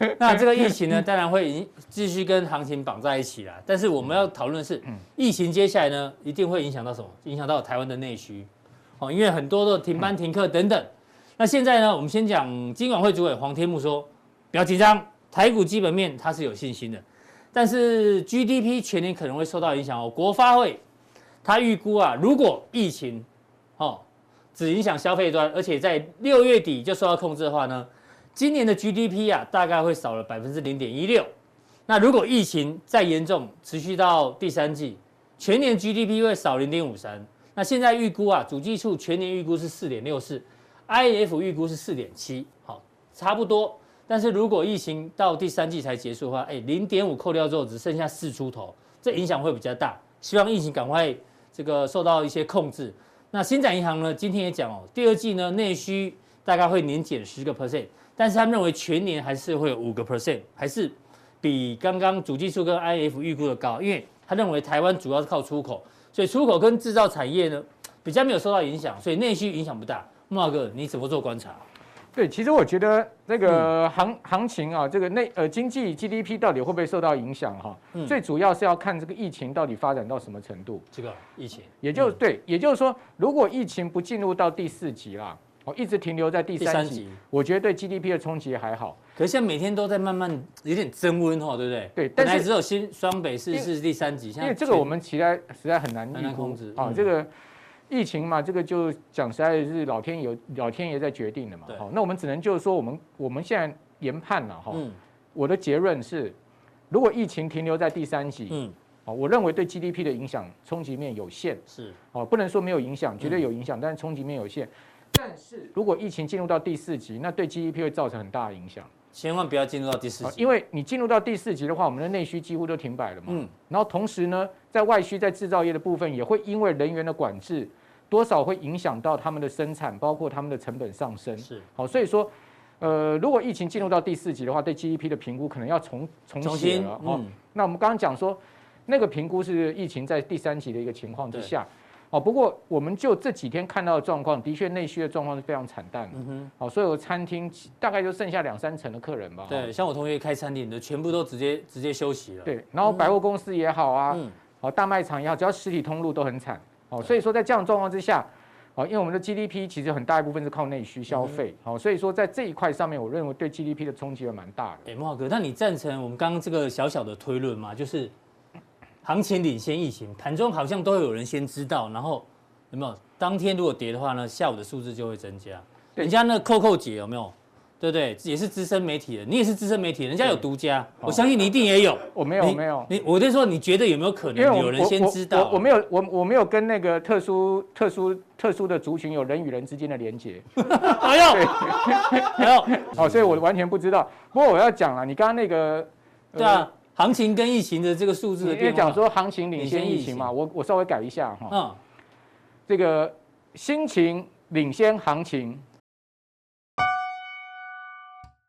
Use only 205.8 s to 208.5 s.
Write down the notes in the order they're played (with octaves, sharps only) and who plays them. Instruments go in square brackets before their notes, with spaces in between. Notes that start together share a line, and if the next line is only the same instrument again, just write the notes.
[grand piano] F#5 D6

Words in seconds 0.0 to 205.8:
那这个疫情呢，当然会继续跟行情绑在一起啦。但是我们要讨论的是，疫情接下来呢，一定会影响到什么？影响到台湾的内需。哦，因为很多的停班停课等等。那现在呢，我们先讲金管会主委黄天牧说，不要紧张，台股基本面他是有信心的，但是 GDP 全年可能会受到影响哦。国发会他预估啊，如果疫情哦只影响消费端，而且在六月底就受到控制的话呢，今年的 GDP 啊大概会少了百分之零点一六。那如果疫情再严重，持续到第三季，全年 GDP 会少零点五三。那现在预估啊，主计处全年预估是四点六四，IF 预估是四点七，好，差不多。但是如果疫情到第三季才结束的话，哎，零点五扣掉之后只剩下四出头，这影响会比较大。希望疫情赶快这个受到一些控制。那星展银行呢，今天也讲哦，第二季呢内需大概会年减十个 percent，但是他们认为全年还是会有五个 percent，还是 比刚刚主计处跟 IF 预估的高，因为他认为台湾主要是靠出口。所以出口跟制造产业呢，比较没有受到影响，所以内需影响不大。慕驊哥，你怎么做观察？对，其实我觉得那个行、嗯、行情啊，这个内呃经济 GDP 到底会不会受到影响哈？嗯、最主要是要看这个疫情到底发展到什么程度。这个疫情，也就、嗯、对，也就是说，如果疫情不进入到第四级啦，哦，一直停留在第三级，第三级我觉得对 GDP 的冲击还好。可是现在每天都在慢慢有点增温哈，对不对？对，但是只有新双北市是第三级，因为这个我们期待实在很难预控制啊。这个疫情嘛，这个就讲实在是老天有老天爷在决定的嘛。好，那我们只能就是说，我们我们现在研判了哈。我的结论是，如果疫情停留在第三级，嗯，我认为对 GDP 的影响冲击面有限。是，哦，不能说没有影响，绝对有影响，但是冲击面有限。但是如果疫情进入到第四级，那对 GDP 会造成很大的影响。千万不要进入到第四级，因为你进入到第四级的话，我们的内需几乎都停摆了嘛。嗯。然后同时呢，在外需在制造业的部分，也会因为人员的管制，多少会影响到他们的生产，包括他们的成本上升。是。好，所以说，呃，如果疫情进入到第四级的话，对 GDP 的评估可能要重重写了。嗯。那我们刚刚讲说，那个评估是疫情在第三级的一个情况之下。哦，不过我们就这几天看到的状况，的确内需的状况是非常惨淡的。嗯哼，好，所有餐厅大概就剩下两三成的客人吧。对，像我同学开餐厅的，全部都直接直接休息了。对，然后百货公司也好啊，嗯，好，大卖场也好，只要实体通路都很惨。哦，所以说在这样的状况之下，哦，因为我们的 GDP 其实很大一部分是靠内需消费，好，所以说在这一块上面，我认为对 GDP 的冲击还蛮大的。哎，慕驊哥，那你赞成我们刚刚这个小小的推论吗？就是行情领先疫情，盘中好像都有人先知道，然后。有没有？当天如果跌的话呢，下午的数字就会增加。人家那扣扣姐有没有？对不对？也是资深媒体人，你也是资深媒体人，人家有独家，我相信你一定也有。我没有，没有。你我就说，你觉得有没有可能有人先知道？我我没有，我我没有跟那个特殊特殊特殊的族群有人与人之间的连结。哎呦，哎呦，哦，所以我完全不知道。不过我要讲了，你刚刚那个，对啊，行情跟疫情的这个数字，因为讲说行情领先疫情嘛，我我稍微改一下哈。嗯。这个心情领先行情，